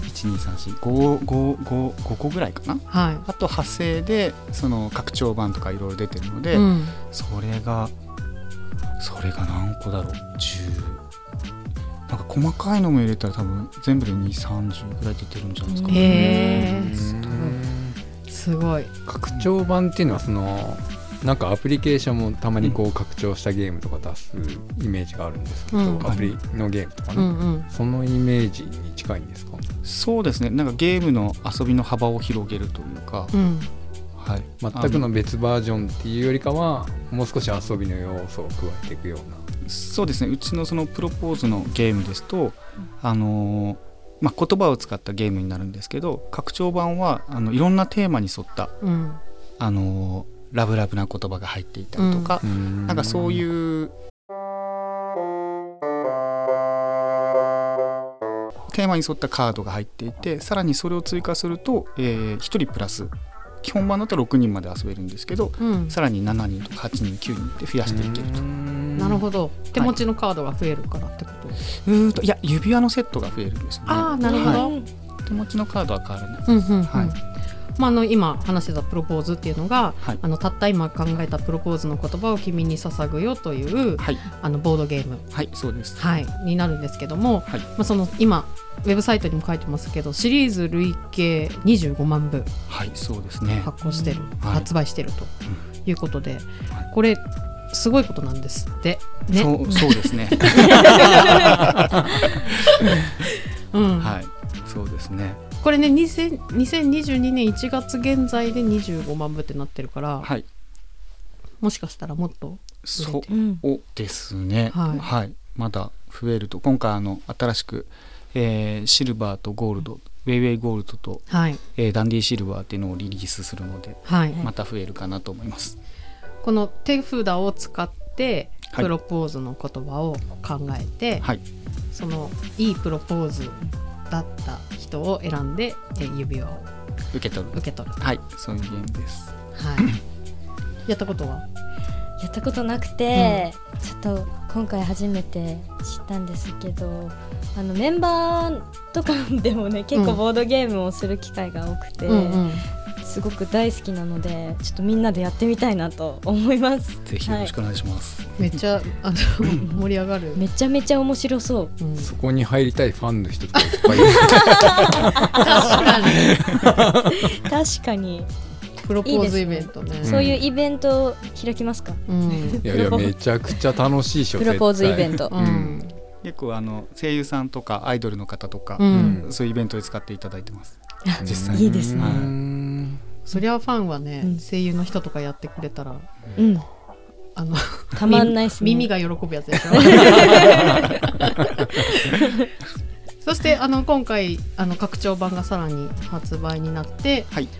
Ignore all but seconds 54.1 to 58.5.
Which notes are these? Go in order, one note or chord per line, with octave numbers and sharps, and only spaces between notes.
G3
F3
D3
C3
C3
C3
C3
A2